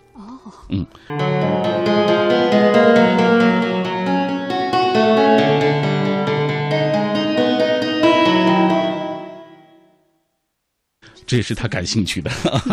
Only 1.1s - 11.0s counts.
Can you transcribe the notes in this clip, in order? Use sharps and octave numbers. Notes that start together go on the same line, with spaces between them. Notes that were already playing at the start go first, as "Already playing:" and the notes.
Already playing: D3
F#3
G#2
F3
G#3
F3
B3
G#3
A#3
F#3
A#3
F#3
F#3
F#3
C#4
C#4
F#4
F#4
A3
C#4
D3
D3
G3
D3
D3
D3
D#4
G#3
D#4
B3
D#4
D#4
E4
F#3
D#3
E4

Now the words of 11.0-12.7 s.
这也是他感兴趣的。